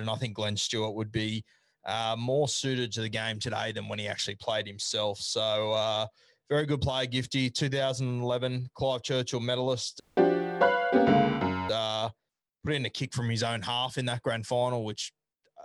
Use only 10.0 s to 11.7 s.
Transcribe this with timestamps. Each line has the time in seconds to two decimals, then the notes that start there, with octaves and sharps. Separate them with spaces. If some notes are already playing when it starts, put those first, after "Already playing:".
10.17 F3 D4 F#4 G4
10.61 B4 C#5 F5 B5 F#6
10.92 A#3 B3 C#4 G4
11.07 C#2 D3 G#3 A#3
11.41 F#2